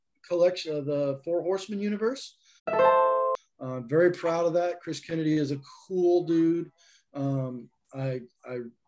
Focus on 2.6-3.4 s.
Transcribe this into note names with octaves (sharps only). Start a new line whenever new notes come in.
E5
A4
C5
A5